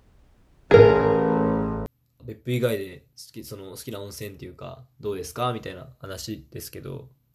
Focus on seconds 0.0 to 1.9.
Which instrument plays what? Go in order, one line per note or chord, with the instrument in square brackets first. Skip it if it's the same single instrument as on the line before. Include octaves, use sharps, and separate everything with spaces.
[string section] A1 [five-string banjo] G#4 A#4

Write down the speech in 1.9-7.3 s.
別府以外で好き、その好きな温泉っていうか、どうですか？みたいな話ですけど、